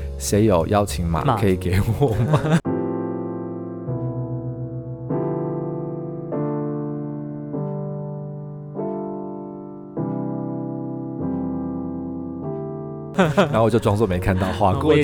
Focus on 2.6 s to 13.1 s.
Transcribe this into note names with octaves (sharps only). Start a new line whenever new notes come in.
A2 F3 C4 G4 B4
C2 B2 B3 E4
D3 F3 B3 E4 G4
D3 A3 D4 F4
D3 G3 D4
G3 D4 F4 A4 E5
C3 E3 G3 D4
F2 E3 G3 C4 G4
D3 A3 E4 G4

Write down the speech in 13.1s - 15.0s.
然后我就装作没看到，划过去。